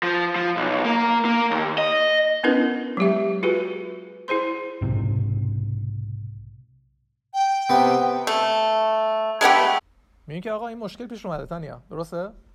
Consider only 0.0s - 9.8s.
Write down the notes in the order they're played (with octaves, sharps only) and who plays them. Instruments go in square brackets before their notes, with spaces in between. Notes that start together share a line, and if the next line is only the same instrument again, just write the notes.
[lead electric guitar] F3
F3
B1
A#3
A#3
D#2
D#5
[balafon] B3 C#4 D4 E4 A#4 B4
F#3 G#3 G4 E5
F4 F#4 G#4 B4
E4 G#4 C5 C6
[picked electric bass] B1 G#2 C3
[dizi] G5
[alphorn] C3 [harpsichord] B3
[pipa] A3
G#3 A3 B3 G4